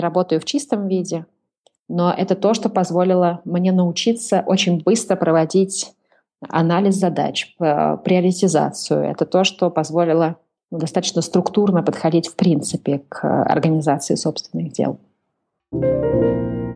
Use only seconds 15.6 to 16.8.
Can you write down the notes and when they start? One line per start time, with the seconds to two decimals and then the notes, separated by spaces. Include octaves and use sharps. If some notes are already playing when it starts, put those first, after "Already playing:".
15.72 D2 C3 E3
15.82 C5
15.92 D5
16.03 A#4
16.12 A#1 A#2 F3 C4 E4 C5
16.22 A#4